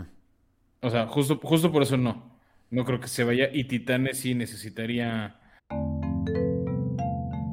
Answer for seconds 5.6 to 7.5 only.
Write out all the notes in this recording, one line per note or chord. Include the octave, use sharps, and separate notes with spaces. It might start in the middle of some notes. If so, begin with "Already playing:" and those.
E2 D3 A3 C4 D5
G2 F3 A3 C4
A4
C3 F3 A3 C4 B4
C3 G3 B3
E2 D3 A3 F5
D3 F3 A3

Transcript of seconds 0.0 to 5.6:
O sea, justo, justo por eso no. No creo que se vaya. Y Titanes sí necesitaría